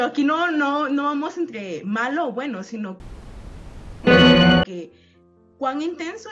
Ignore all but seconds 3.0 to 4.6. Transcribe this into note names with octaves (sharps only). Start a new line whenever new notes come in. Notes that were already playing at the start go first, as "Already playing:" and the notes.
E2 F3 B3 C#5 F#6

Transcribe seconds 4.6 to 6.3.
que cuán intenso